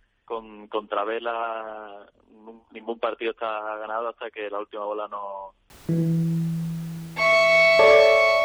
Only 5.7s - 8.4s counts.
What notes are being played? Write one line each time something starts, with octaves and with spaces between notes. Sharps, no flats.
E3
E5 C#6
A4 C#5 D5